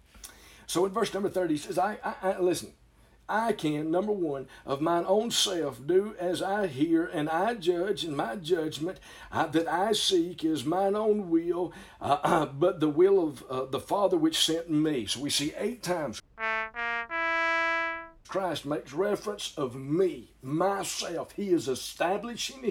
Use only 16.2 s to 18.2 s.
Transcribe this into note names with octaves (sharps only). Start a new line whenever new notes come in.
A3
A#3
E4